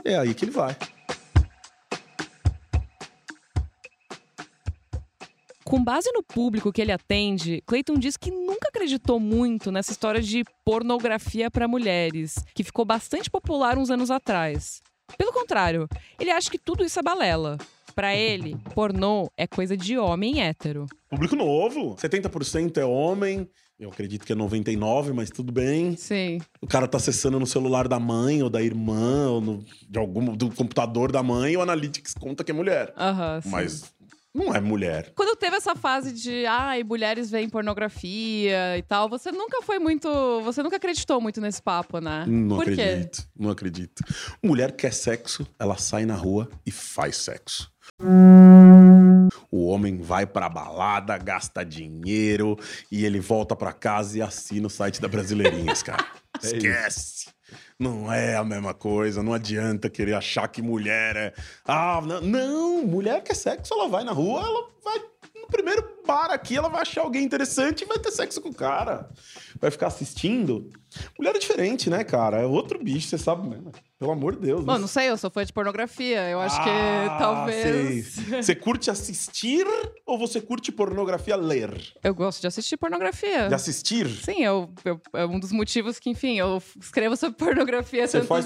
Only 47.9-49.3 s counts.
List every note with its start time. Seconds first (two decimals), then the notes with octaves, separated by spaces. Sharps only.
48.03 F#3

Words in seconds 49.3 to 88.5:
O homem vai pra balada, gasta dinheiro e ele volta pra casa e assina o site da Brasileirinhas, cara. É isso. Esquece. Não é a mesma coisa, não adianta querer achar que mulher é. Ah, não, não, mulher quer sexo, ela vai na rua, ela vai no primeiro bar aqui, ela vai achar alguém interessante e vai ter sexo com o cara. Vai ficar assistindo. Mulher é diferente, né, cara? É outro bicho, você sabe mesmo. Pelo amor de Deus. Bom, não sei, eu sou fã de pornografia. Eu acho Ah, que talvez. sei. Você curte assistir ou você curte pornografia ler? Eu gosto de assistir pornografia. De assistir? Sim, eu, eu- é um dos motivos que, enfim, eu escrevo sobre pornografia Você faz